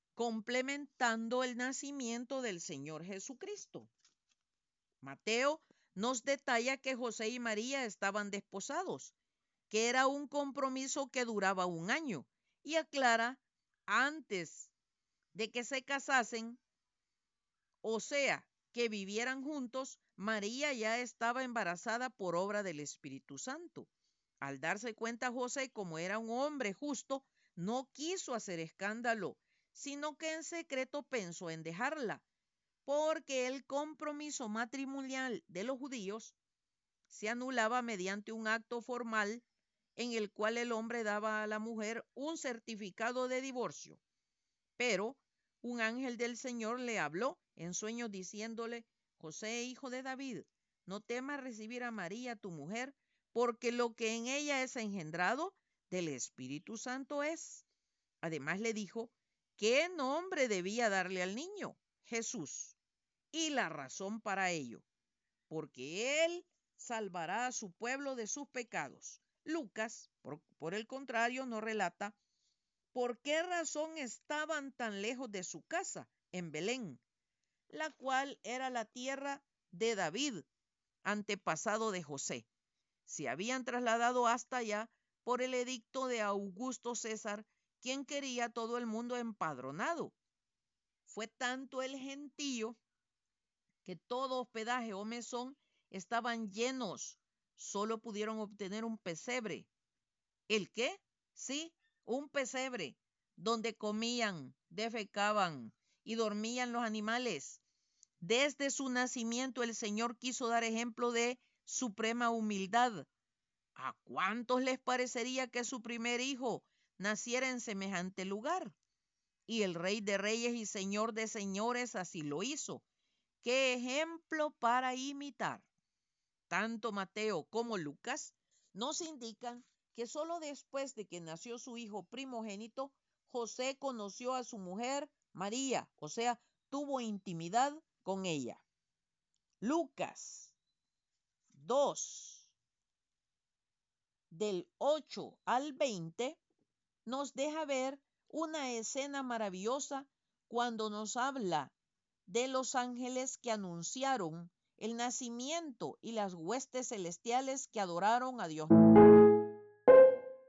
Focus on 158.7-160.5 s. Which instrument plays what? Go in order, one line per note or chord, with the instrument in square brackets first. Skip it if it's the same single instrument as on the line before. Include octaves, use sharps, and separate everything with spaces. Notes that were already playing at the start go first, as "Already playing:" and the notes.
Already playing: [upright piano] A2 E3
G#4
C5